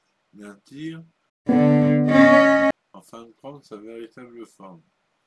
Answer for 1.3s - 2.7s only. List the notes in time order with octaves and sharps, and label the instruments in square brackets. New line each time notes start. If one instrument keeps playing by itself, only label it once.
[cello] D3 [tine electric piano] B3
[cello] C#4 D#5